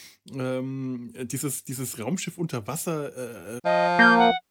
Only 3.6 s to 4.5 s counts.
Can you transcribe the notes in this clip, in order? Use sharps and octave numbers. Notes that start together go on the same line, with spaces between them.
F3 D#5
A#3 G6
F#5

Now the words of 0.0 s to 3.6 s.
ähm, dieses, dieses Raumschiff unter Wasser